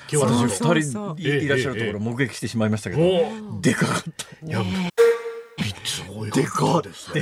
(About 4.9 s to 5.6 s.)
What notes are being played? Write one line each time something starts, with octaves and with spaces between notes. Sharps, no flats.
A#4